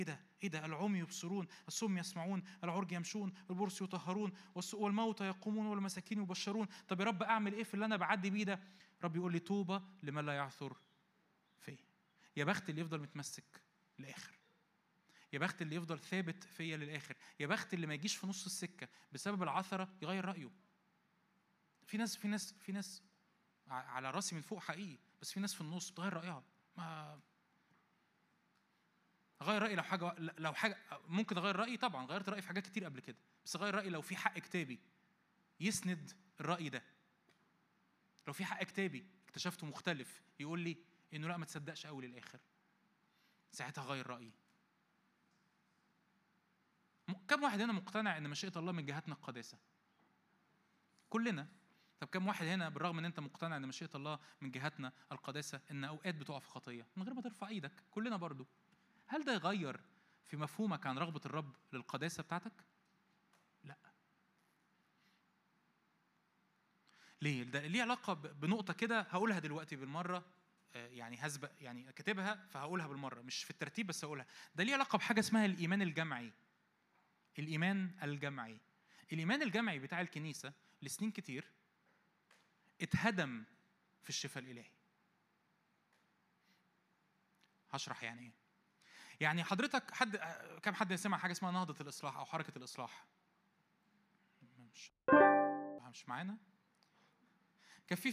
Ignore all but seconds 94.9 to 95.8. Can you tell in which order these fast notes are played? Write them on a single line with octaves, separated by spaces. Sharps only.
C5 D4 D5 G4